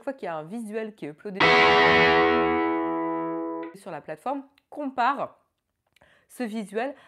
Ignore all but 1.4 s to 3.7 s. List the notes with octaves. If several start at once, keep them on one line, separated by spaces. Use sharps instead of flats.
E4 G#4 B4 E5 F#5